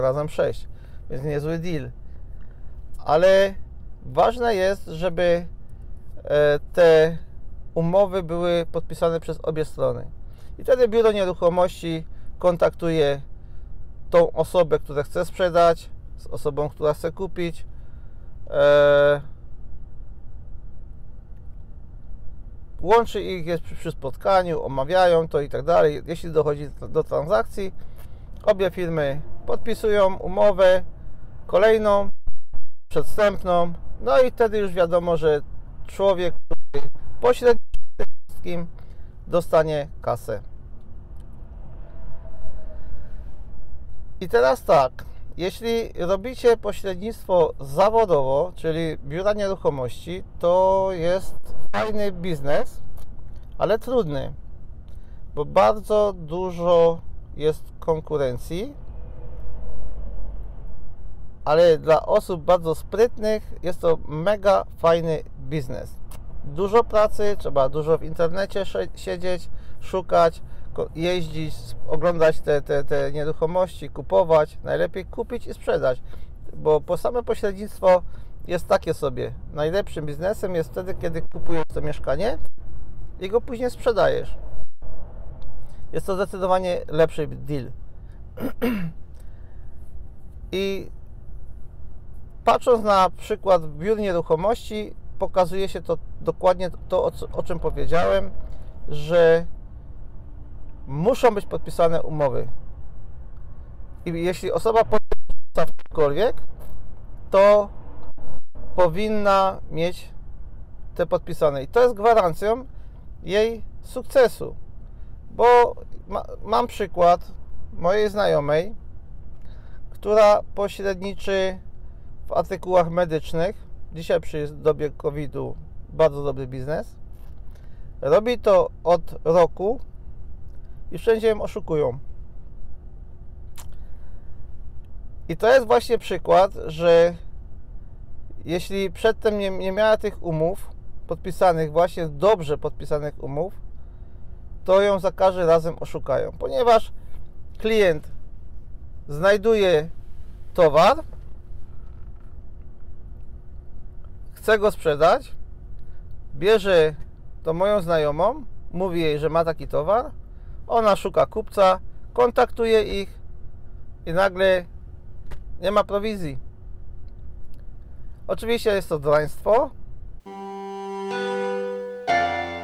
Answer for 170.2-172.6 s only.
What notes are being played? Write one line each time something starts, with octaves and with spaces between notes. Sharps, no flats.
G3
B3
F2 D5 F5 F#5